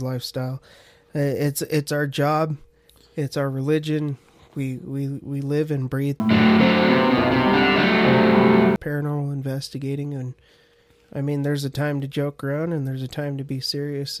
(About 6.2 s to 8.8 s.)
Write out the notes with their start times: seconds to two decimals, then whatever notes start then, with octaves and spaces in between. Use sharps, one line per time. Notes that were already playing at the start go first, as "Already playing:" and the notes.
Already playing: A2
6.30 A2 D3 F#3
6.59 D3 F#3 C4
6.88 C3 B3
7.11 B2
7.17 B1
7.31 C3
7.46 G3
7.53 D3
7.76 F#3 A3 D4
8.05 C3
8.33 G3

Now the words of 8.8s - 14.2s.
paranormal investigating. And i mean there's a time to joke around and there's a time to be serious.